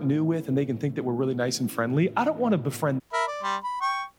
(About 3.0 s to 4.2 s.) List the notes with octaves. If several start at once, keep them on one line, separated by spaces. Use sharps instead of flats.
A#4 E5 B5
D5
G3 C6
B5
G5 C#6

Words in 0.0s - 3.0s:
new with and they can think that we're really nice and friendly? I don't want to befriend